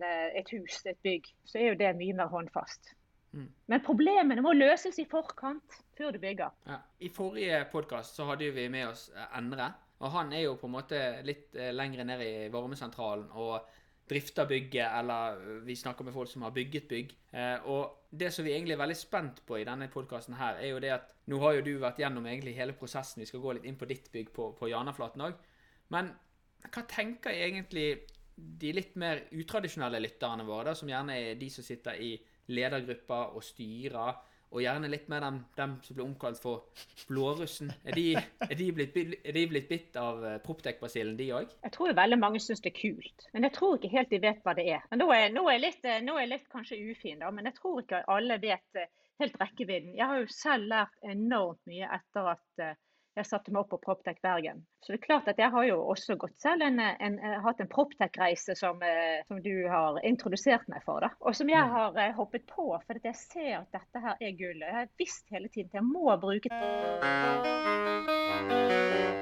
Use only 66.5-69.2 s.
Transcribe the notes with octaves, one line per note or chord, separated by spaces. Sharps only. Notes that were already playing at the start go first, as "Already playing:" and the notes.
Already playing: A#3
G#3
F3
C#3
B3
D#4
G#3
D#4
D#4
G2
B3
F#3
G2